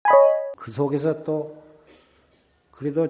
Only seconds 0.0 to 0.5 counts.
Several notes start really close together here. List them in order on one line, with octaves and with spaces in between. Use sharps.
G#5 B5 D#5 C#5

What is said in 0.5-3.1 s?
그 속에서 또 그래도